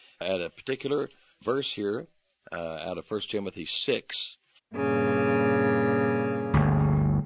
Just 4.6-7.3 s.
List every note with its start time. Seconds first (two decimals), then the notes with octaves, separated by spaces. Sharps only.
4.75 G2 A#2 C#3
6.53 G1 D2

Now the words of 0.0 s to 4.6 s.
at a particular verse here uh, out of 1 Timothy 6,